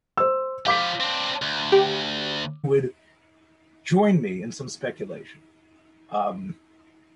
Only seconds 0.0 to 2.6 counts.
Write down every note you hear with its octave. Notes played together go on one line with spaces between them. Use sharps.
C5 E6
F3 G4 F5 D6 B6
C4 D4
D2
G4